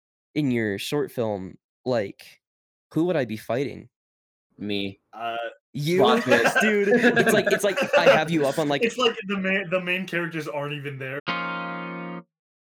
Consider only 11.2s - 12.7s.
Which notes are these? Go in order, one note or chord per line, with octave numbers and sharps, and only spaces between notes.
F3 A#3 C#4 D#4 F4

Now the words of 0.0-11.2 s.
in your short film, like who would I be fighting? me. uh, You, Rockness. dude. It's like it's like I have you up on like it's like the main the main characters aren't even there.